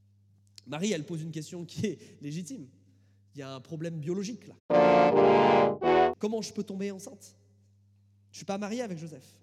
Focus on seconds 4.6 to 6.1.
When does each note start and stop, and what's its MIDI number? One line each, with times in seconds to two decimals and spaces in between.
4.70 5.06 42
4.70 5.06 50
4.70 5.06 53
4.70 5.06 58
4.70 5.06 74
5.12 5.71 43
5.12 5.71 46
5.12 5.71 50
5.12 5.71 56
5.12 5.71 58
5.12 5.71 67
5.82 6.06 40
5.82 6.06 66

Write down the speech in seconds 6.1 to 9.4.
Comment je peux tomber enceinte? Je ne suis pas mariée avec Joseph.